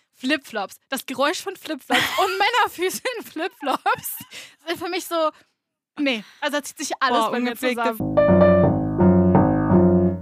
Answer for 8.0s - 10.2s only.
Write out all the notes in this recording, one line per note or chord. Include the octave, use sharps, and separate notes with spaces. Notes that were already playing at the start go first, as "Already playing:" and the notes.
Already playing: G#1
D5
F#2 F3
D5
G#1
F#2 F3
G#1
F#2 F3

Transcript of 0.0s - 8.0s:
Flipflops. Das Geräusch von Flipflops und Männerfüße in Flipflops sind für mich so. Nee, also da zieht sich alles Boah, bei mir zusammen.